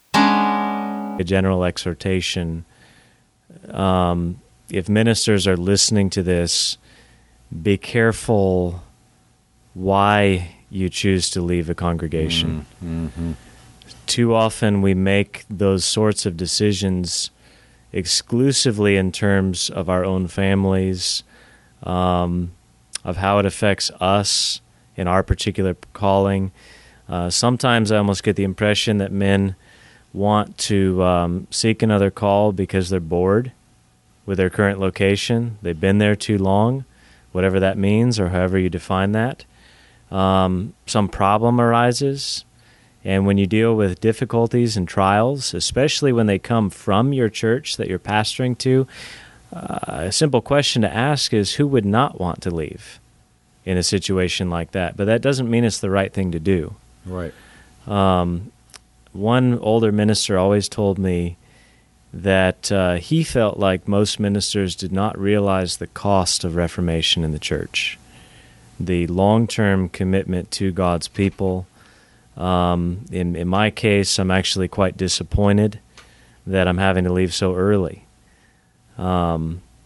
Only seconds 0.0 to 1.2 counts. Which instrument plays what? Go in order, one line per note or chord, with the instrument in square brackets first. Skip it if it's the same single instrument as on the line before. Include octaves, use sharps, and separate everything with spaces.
[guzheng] G#3 B3 C#4 D4